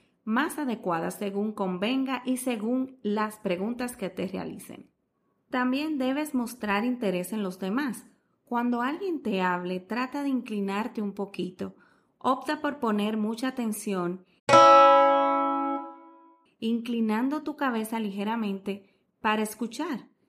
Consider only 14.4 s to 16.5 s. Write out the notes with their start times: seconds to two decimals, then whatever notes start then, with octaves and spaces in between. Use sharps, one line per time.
14.49 C#4 E4